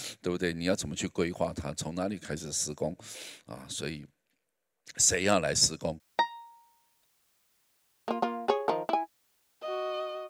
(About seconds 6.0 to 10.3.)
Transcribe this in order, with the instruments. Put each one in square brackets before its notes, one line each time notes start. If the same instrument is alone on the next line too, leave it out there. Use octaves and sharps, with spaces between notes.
[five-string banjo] A#5
[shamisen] A#3 F4
A#3 F4
G#4 C#5
D#3 F3 A#4
E4 G#5
[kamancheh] F#4 D#5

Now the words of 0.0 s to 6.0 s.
对不对？你要怎么去规划它？从哪里开始施工？啊，所以。谁要来施工？